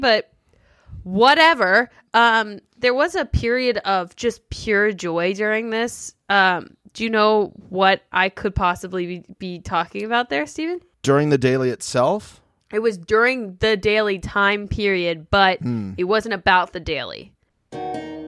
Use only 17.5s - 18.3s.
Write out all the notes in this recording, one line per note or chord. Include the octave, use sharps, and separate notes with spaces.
E2 D#3 F#4
D#4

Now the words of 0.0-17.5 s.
but whatever. Um, there was a period of just pure joy during this. Um, do you know what I could possibly be, be talking about there, Stephen? During the daily itself, It was during the daily time period, but it wasn't about the daily.